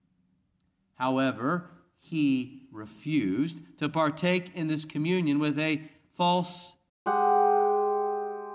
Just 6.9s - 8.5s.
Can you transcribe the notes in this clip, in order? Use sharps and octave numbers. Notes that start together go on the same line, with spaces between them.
G#3 G4 F#5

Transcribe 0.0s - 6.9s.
However, he refused to partake in this communion with a false